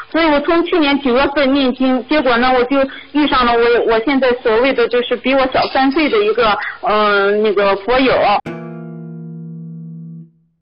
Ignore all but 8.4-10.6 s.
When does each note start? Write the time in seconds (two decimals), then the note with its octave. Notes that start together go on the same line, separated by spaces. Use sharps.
8.46 E3 A#3 F4